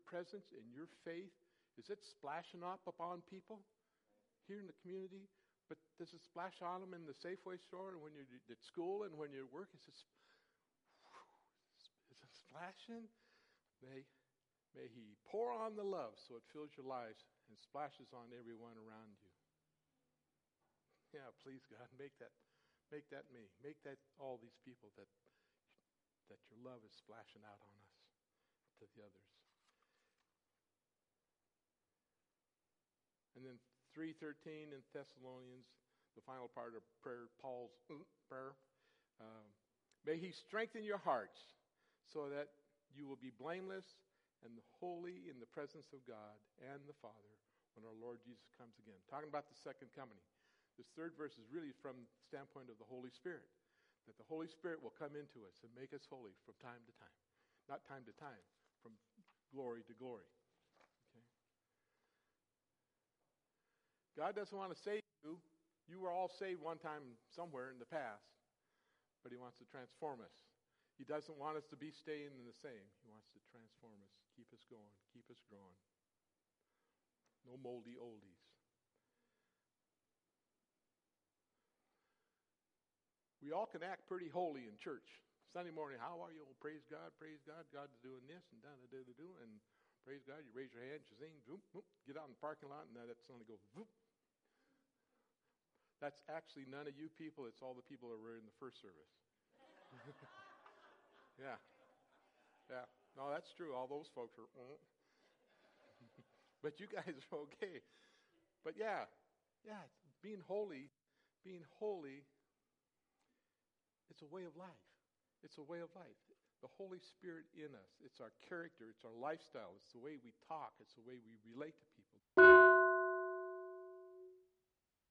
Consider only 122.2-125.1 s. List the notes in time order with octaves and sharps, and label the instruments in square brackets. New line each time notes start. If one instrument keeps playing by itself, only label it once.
[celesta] F#4 E5 C6 F#6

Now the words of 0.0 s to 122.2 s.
presence and your faith, is it splashing up upon people here in the community? But does it splash on them in the Safeway store and when you're at school and when you're at work? Is it, is it splashing? May, may He pour on the love so it fills your lives and splashes on everyone around you. Yeah, please, God, make that, make that me. Make that all these people that, that your love is splashing out on us to the others. And then 3.13 in Thessalonians, the final part of prayer, Paul's uh, prayer. Um, May he strengthen your hearts so that you will be blameless and holy in the presence of God and the Father when our Lord Jesus comes again. Talking about the second coming. This third verse is really from the standpoint of the Holy Spirit. That the Holy Spirit will come into us and make us holy from time to time. Not time to time, from glory to glory. Okay? God doesn't want to save you. You were all saved one time somewhere in the past, but He wants to transform us. He doesn't want us to be staying in the same. He wants to transform us, keep us going, keep us growing. No moldy oldies. We all can act pretty holy in church. Sunday morning, how are you? Oh, praise God, praise God. God's doing this and da da da da. And praise God, you raise your hand, you sing, boom, boom, get out in the parking lot, and then it suddenly goes, boom. That's actually none of you people, it's all the people that were in the first service. yeah. Yeah. No, that's true. All those folks are. Mm. but you guys are okay. But yeah, yeah, being holy, being holy it's a way of life. It's a way of life. The Holy Spirit in us. It's our character. It's our lifestyle. It's the way we talk. It's the way we relate to people.